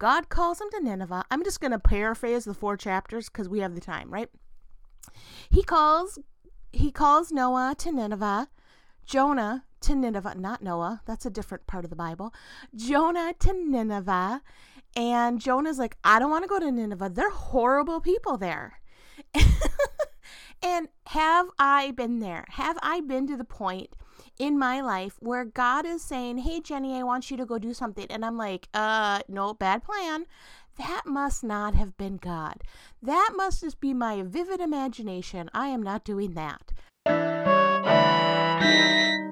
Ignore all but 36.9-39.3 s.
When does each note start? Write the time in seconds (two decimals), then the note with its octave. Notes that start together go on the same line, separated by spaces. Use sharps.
37.06 E3 D4 E5
37.46 G3 C#5
37.87 D3 E3 A3 D4 B5
38.60 G3 D#4 E4 G6 A#6 B6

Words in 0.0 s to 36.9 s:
God calls him to Nineveh. I'm just going to paraphrase the four chapters because we have the time, right? He calls he calls Noah to Nineveh, Jonah to Nineveh, not Noah, that's a different part of the Bible. Jonah to Nineveh. And Jonah's like, I don't want to go to Nineveh. They're horrible people there. and have I been there? Have I been to the point in my life where God is saying, Hey, Jenny, I want you to go do something? And I'm like, Uh, no, bad plan. That must not have been God. That must just be my vivid imagination. I am not doing that.